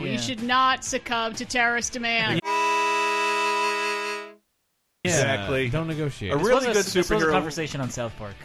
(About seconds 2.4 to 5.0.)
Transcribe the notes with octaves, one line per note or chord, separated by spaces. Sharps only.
G#3 E4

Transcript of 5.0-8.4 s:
Yeah. Exactly. Don't negotiate. A This really was good This was a superhero- conversation on South Park.